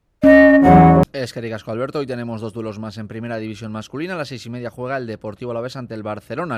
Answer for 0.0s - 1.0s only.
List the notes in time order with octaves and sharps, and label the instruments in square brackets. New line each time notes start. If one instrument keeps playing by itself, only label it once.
[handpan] C#4 [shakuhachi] D#5
[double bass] E2 F#3 [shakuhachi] F#5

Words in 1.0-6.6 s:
Es que Alberto, hoy tenemos dos duelos más en primera división masculina. A las seis y media juega el Deportivo Alavés ante el Barcelona.